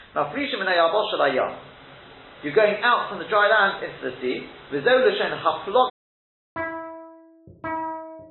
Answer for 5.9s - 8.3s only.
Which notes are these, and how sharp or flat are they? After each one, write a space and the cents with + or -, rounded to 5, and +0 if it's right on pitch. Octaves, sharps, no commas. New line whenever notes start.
E4 -15
E4 -45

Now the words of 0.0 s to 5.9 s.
Maflishin You're going out from the dry land into the sea. That's the